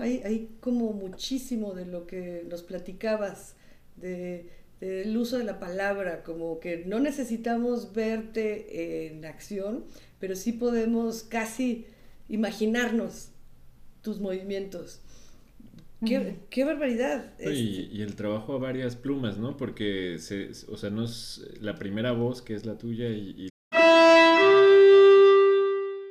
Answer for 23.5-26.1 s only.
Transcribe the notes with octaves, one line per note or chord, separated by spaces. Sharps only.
E4 E5
G4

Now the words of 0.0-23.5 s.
Hay, hay como muchísimo de lo que nos platicabas, de, del uso de la palabra, como que no necesitamos verte en acción, pero sí podemos casi imaginarnos tus movimientos. Qué, barbaridad. Y, y, el trabajo a varias plumas, ¿no? Porque, se, o sea, no es la primera voz que es la tuya y, y,